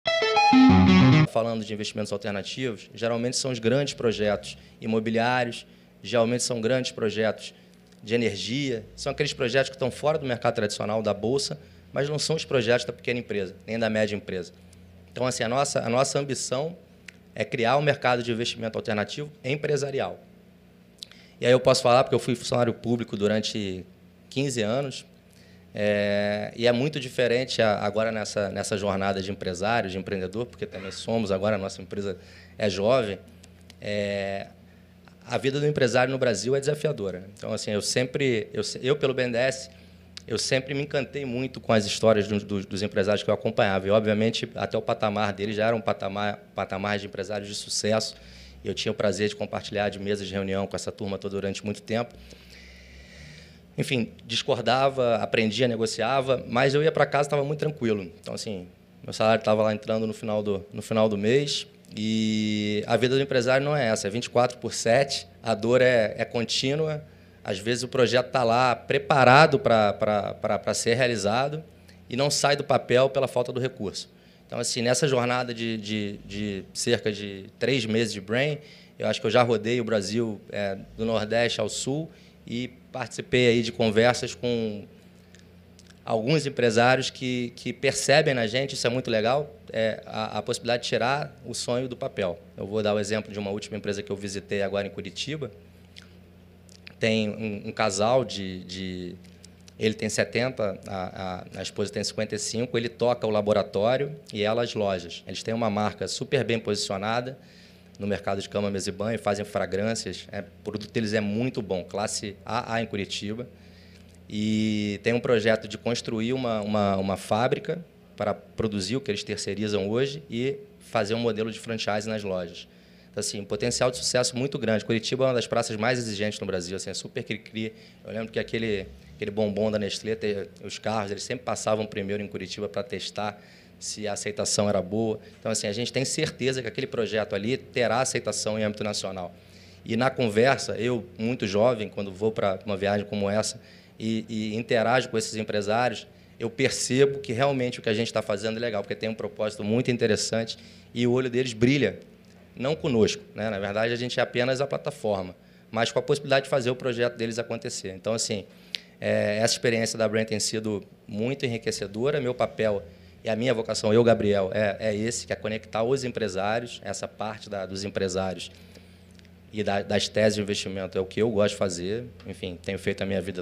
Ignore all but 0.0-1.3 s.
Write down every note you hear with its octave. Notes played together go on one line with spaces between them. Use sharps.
E5
A4
G#5
C4
F#2
F#3
C3
D#3